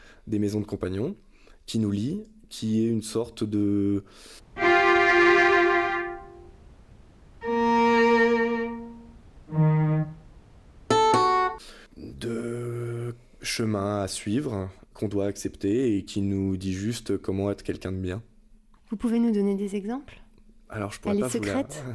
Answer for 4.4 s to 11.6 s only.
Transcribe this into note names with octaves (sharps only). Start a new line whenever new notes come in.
F4 G4
A#3 A#4
D#3
A4
F#4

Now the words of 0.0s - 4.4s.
des maisons de compagnons, qui nous lie, qui est une sorte de,